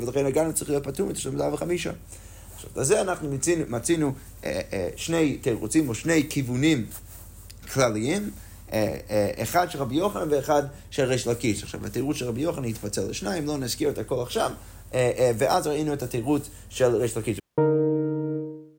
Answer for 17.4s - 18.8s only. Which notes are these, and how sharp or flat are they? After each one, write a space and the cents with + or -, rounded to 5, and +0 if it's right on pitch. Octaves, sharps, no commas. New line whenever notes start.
D3 +0 D#4 -5 A#4 +0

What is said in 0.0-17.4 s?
ולכן הגענו צריך להיות פטור מתשלום דעה וחמישה. עכשיו, לזה אנחנו מצינו, מצינו אה, אה, שני תירוצים או שני כיוונים כלליים. אה, אה, אחד של רבי יוחנן ואחד של ריש לקיש. עכשיו, התירוץ של רבי יוחנן התפצל לשניים, לא נזכיר את הכל עכשיו, ואז ראינו את התירוץ של ריש לקיש.